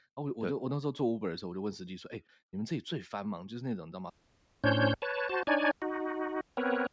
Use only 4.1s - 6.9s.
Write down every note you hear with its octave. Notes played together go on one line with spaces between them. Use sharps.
A2 C#4 D4 C5 C#5 G6
B4 C#5 A5
F#4 C5 A5
D4 D#4 C#5 D5 G#5
D#4 F#4
B3 C4 A#4 B4 C#5